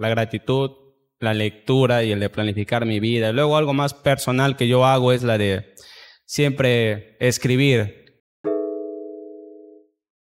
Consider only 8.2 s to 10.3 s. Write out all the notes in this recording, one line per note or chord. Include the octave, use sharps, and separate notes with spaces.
D#4 G#4 A4 B4 E5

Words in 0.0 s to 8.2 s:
La gratitud, la lectura y el de planificar mi vida. Luego algo más personal que yo hago es la de siempre escribir.